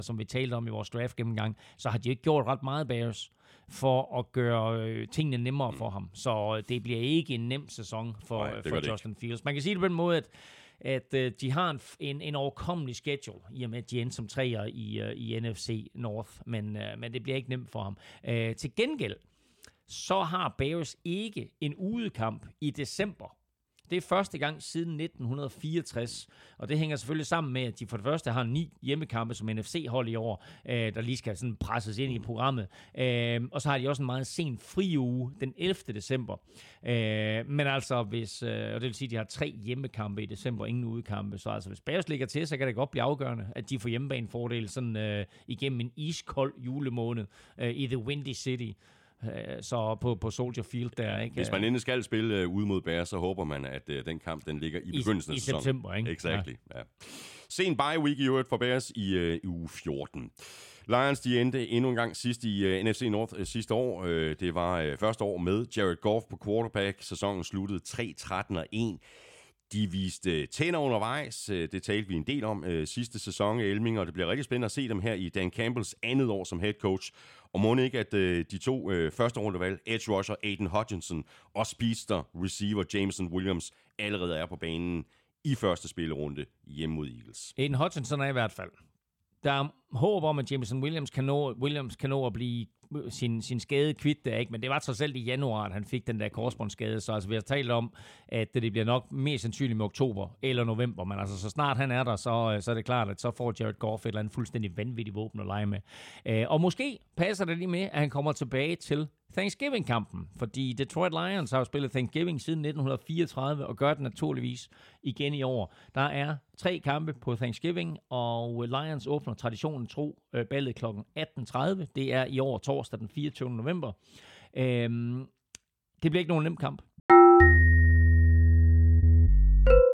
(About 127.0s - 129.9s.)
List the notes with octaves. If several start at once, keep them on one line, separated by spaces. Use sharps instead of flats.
F4 G5 E6
E2 A#6
E2
G1
B4 C5